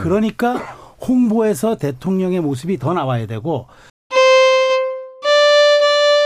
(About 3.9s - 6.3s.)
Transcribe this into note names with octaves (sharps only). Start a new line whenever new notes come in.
C5
D5
D5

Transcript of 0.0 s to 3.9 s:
그러니까 홍보에서 대통령의 모습이 더 나와야 되고